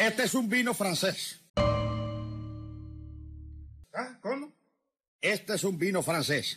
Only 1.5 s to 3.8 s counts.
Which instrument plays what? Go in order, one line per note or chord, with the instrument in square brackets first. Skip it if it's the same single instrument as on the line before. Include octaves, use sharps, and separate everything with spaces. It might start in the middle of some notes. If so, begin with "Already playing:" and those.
[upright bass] D1 D#4 [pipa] D5 C6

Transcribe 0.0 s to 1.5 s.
Este es un vino francés.